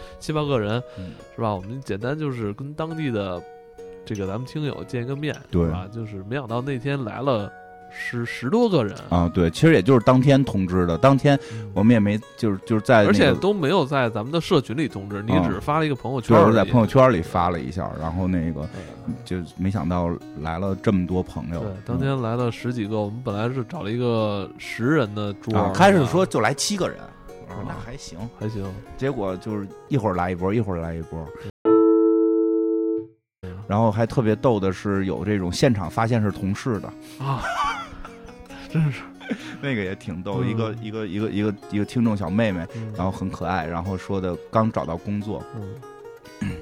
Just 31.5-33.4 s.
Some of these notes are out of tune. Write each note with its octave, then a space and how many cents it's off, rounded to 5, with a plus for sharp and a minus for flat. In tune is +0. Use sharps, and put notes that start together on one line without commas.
E4 +0 A4 +0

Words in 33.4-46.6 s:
然后还特别逗的是有这种现场发现是同事的，啊，真是，那个也挺逗，嗯。一个一个一个一个一个听众小妹妹，嗯。然后很可爱，然后说的刚找到工作，嗯。